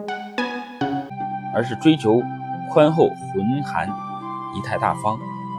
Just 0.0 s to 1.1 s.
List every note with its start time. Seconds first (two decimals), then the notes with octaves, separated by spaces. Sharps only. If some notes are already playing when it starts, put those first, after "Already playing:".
Already playing: G#3
0.08 F#5
0.38 B3 G#5
0.81 C#3 F#5